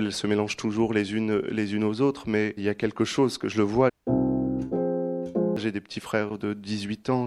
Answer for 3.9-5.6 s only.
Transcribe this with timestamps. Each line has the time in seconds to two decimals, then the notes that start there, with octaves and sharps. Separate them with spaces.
4.07 C2 C3 D#3 C4 F4
4.71 F3 C4 G#4 C5
5.35 F3 G#3 F4 C5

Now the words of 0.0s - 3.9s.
elles se mélangent toujours les unes, les unes aux autres. Mais il y a quelque chose que je le vois.